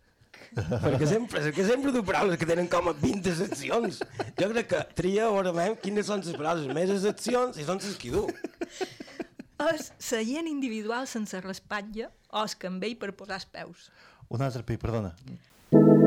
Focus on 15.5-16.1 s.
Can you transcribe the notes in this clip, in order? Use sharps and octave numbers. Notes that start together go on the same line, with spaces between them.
D#3 G#3 B3 E4 A4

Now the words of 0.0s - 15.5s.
perquè sempre, és que sempre du paraules que tenen com a 20 seccions. Jo crec que tria a veure veure quines són les paraules més seccions i són les que du. és seient individual sense respatlla o es canvell per posar els peus. Un altre pi, perdona.